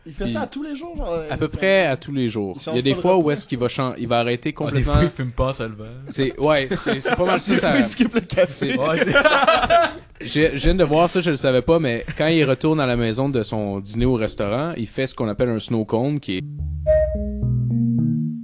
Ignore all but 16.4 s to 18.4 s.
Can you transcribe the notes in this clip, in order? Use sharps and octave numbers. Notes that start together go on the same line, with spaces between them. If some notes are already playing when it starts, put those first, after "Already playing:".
Already playing: D3
D#2
B1 D#5
G#3
B2
A#3
D#3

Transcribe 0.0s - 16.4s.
Il fait Puis- ça à tous les jours, genre. À peu près à tous les jours. Il y a des fois où est-ce qu'il va, chan- il va arrêter Ah, des complètement. fois, il fume pas en se levant. C'est ouais, c'est pas mal ça. ça- Il skip le café. Ouais, Je viens de voir ça, je le savais pas, mais quand il retourne à la maison de son dîner au restaurant, il fait ce qu'on appelle un snow cone, qui